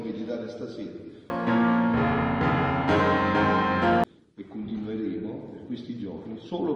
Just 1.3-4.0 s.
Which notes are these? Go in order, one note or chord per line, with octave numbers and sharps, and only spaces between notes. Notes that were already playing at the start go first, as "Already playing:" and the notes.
Already playing: A#2 F3 A#3 C#4
A#2 F3 A#3 C#4
F1 D#2 C#3
F1 D#2 C#3
F#2 D#3 G#3 C4
F#2 D#3 G#3 C4
F3 A#3 F4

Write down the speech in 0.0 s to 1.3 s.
a meditare stasera